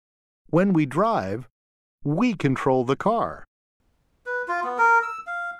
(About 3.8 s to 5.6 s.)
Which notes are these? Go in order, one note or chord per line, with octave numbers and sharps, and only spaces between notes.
B4
F4
B3
A#4
E6
F5